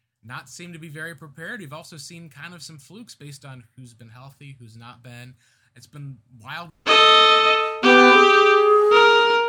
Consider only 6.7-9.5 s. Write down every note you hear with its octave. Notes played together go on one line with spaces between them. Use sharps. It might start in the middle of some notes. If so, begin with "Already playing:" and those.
A4 D#5
B3 G4
G#4
A#4